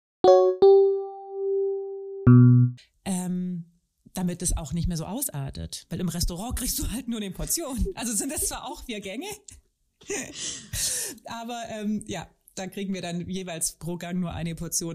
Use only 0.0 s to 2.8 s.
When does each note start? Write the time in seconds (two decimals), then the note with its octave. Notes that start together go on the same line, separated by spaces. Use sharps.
0.24 F#4 C#5
0.62 G4
2.27 B2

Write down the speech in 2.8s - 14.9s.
Ähm, damit es auch nicht mehr so ausartet. Weil im Restaurant kriegst du halt nur eine Portion. Also sind das zwar auch vier Gänge, Aber ähm, ja, da kriegen wir dann jeweils pro Gang nur eine Portion.